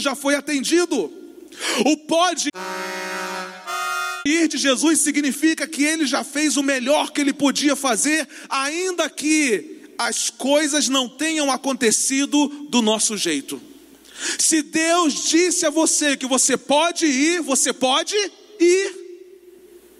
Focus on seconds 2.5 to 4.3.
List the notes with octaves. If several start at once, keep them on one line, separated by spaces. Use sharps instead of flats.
F#3 G3 D#4
F#4 D#5 F5